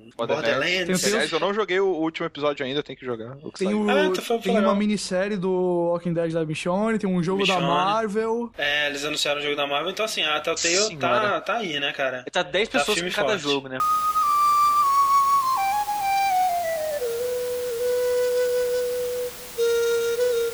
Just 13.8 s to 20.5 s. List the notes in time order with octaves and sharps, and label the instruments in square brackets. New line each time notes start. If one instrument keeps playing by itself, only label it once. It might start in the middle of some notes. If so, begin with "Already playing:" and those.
Already playing: [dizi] D#6
D#6
D6
C#6
C6
G5
G#5
G#5
G5
F#5
F5
E5
D#5
D5
B4
A#4
B4
A#4
B4
A#4
B4
A#4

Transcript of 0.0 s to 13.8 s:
Borderlands. Tem Aliás, eu não joguei o último episódio ainda, eu tenho que jogar. o que Tem, o, Ah, foi tem uma minissérie do Walking Dead da Michonne, tem um jogo da Michonne. Marvel. É, eles anunciaram o jogo da Marvel, então assim, a Telltale tá, Senhora. tá aí, né, cara? Tá 10 Tá pessoas firme por e cada forte. jogo, né?